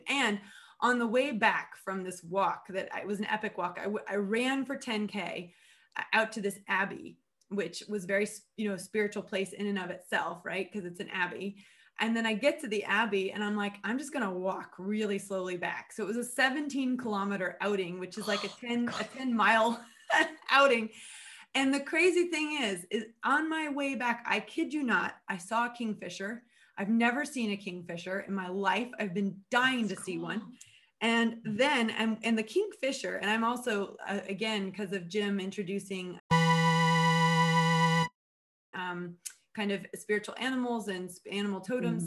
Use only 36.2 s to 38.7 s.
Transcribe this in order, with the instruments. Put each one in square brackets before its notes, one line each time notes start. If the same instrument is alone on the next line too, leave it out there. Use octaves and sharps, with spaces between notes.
[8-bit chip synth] E3 [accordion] B5